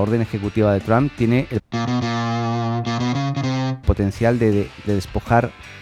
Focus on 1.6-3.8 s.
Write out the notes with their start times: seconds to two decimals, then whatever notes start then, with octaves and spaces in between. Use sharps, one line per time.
1.74 A#2
1.87 B2
2.02 A#2
2.86 A#2
3.00 B2
3.15 C#3
3.36 C#3
3.43 C3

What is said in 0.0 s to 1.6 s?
orden ejecutiva de Trump tiene el